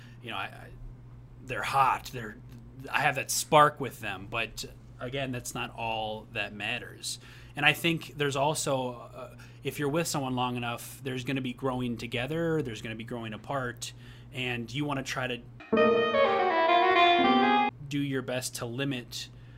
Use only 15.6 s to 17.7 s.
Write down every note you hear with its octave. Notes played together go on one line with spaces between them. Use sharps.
A3
A#3 D#5
D#5
C#5
G4
F#4
E4
F4
F#4
F4
C4
B3 G4
G#4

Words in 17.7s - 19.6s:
do your best to limit